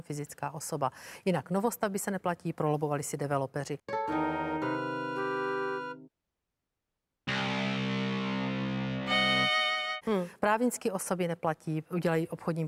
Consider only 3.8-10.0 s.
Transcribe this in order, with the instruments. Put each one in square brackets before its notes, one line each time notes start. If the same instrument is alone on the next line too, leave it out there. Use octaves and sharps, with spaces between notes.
[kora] A4 C#5
[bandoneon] E2 A#4 [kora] D#3 C#5 [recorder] D#4
[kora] C3 [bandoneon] B4 F6
[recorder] G4
[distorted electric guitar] C2
[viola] D#5 F#5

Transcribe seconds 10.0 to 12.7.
Hmm. Právnické osoby neplatí, udělají obchodním